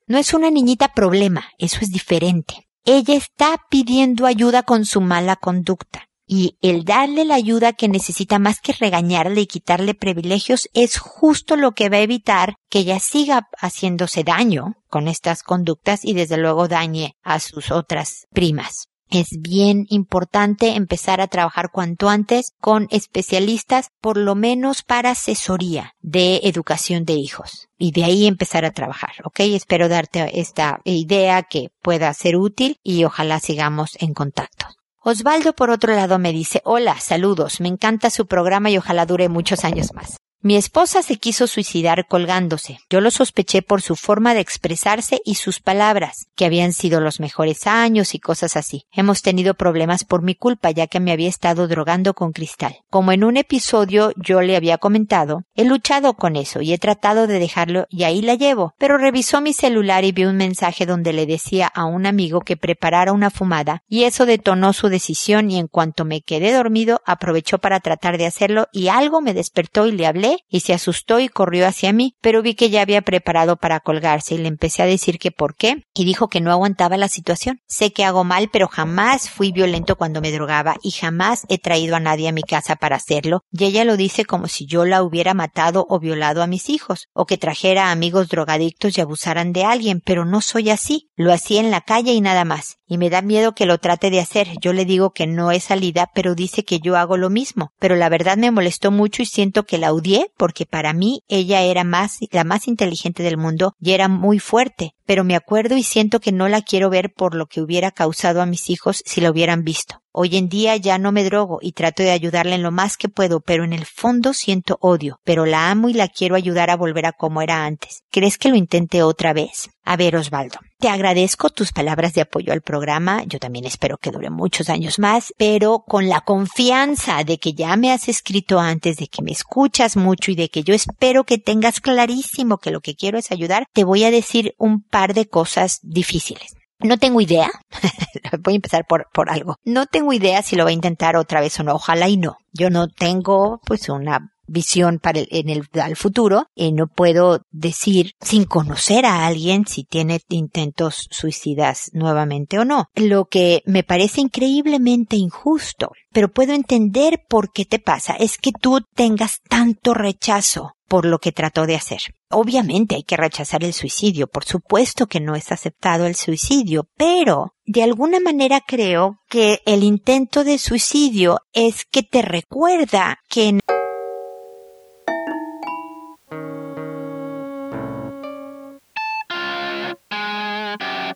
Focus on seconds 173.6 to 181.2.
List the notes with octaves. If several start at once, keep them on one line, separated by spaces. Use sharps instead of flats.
G4 A#4 C#5 F#5 G#5
E4 E5 G#5
D#4 E4
G#5 B5
D#3 C#4
D#3
C2 A2
D5
A5
C#2 F4
G#3
F#2 G4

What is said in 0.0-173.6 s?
No es una niñita problema, eso es diferente. Ella está pidiendo ayuda con su mala conducta. Y el darle la ayuda que necesita más que regañarle y quitarle privilegios es justo lo que va a evitar que ella siga haciéndose daño con estas conductas y desde luego dañe a sus otras primas. Es bien importante empezar a trabajar cuanto antes con especialistas, por lo menos para asesoría de educación de hijos. Y de ahí empezar a trabajar, ¿ok? Espero darte esta idea que pueda ser útil y ojalá sigamos en contacto. Osvaldo, por otro lado, me dice, hola, saludos, me encanta su programa y ojalá dure muchos años más. Mi esposa se quiso suicidar colgándose. Yo lo sospeché por su forma de expresarse y sus palabras, que habían sido los mejores años y cosas así. Hemos tenido problemas por mi culpa ya que me había estado drogando con cristal. Como en un episodio yo le había comentado, he luchado con eso y he tratado de dejarlo y ahí la llevo, pero revisó mi celular y vi un mensaje donde le decía a un amigo que preparara una fumada y eso detonó su decisión y en cuanto me quedé dormido aprovechó para tratar de hacerlo y algo me despertó y le hablé y se asustó y corrió hacia mí, pero vi que ya había preparado para colgarse y le empecé a decir que por qué y dijo que no aguantaba la situación. Sé que hago mal, pero jamás fui violento cuando me drogaba y jamás he traído a nadie a mi casa para hacerlo y ella lo dice como si yo la hubiera matado o violado a mis hijos o que trajera amigos drogadictos y abusaran de alguien, pero no soy así. Lo hacía en la calle y nada más y me da miedo que lo trate de hacer. Yo le digo que no es salida, pero dice que yo hago lo mismo. Pero la verdad me molestó mucho y siento que la odié porque para mí ella era más, la más inteligente del mundo y era muy fuerte. Pero me acuerdo y siento que no la quiero ver por lo que hubiera causado a mis hijos si la hubieran visto. Hoy en día ya no me drogo y trato de ayudarla en lo más que puedo, pero en el fondo siento odio, pero la amo y la quiero ayudar a volver a como era antes. ¿Crees que lo intente otra vez? A ver, Osvaldo, te agradezco tus palabras de apoyo al programa. Yo también espero que dure muchos años más, pero con la confianza de que ya me has escrito antes, de que me escuchas mucho y de que yo espero que tengas clarísimo que lo que quiero es ayudar, te voy a decir un par de cosas difíciles. No tengo idea. Voy a empezar por, por algo. No tengo idea si lo va a intentar otra vez o no. Ojalá y no. Yo no tengo, pues, una visión para el, en el al futuro, y no puedo decir sin conocer a alguien si tiene intentos suicidas nuevamente o no. Lo que me parece increíblemente injusto, pero puedo entender por qué te pasa, es que tú tengas tanto rechazo por lo que trató de hacer. Obviamente hay que rechazar el suicidio, por supuesto que no es aceptado el suicidio, pero de alguna manera creo que el intento de suicidio es que te recuerda que en